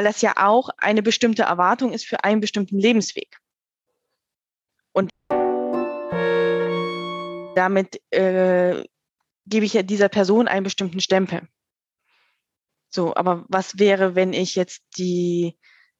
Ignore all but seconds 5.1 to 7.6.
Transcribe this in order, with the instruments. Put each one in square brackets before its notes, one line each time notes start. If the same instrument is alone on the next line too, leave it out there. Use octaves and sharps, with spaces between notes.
[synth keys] B3 F#4 G4 [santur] D4
[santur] F4 A5 E6
[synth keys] F3 [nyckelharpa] A#4 C#5
[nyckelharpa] C#6